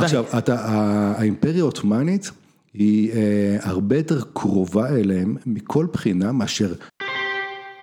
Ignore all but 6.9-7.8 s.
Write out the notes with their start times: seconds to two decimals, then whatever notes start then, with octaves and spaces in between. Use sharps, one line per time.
7.01 G4
7.08 C5
7.15 G4